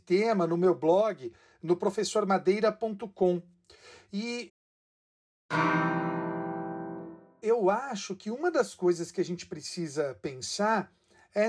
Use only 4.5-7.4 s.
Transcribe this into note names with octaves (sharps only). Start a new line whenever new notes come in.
F2 A2 C3 E3 G3 D#4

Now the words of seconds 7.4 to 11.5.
eu acho que uma das coisas que a gente precisa pensar é